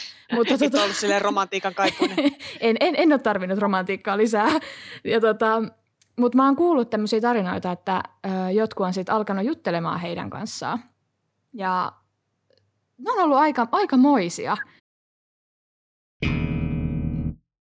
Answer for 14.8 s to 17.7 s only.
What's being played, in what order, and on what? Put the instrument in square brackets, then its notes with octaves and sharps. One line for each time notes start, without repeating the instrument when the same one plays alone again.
[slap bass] E1 D#2 C#3